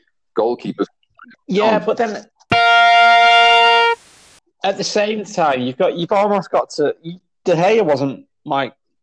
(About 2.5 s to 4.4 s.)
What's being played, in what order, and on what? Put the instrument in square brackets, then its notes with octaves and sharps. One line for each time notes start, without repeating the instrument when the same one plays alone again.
[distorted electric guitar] A#4 [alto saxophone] F5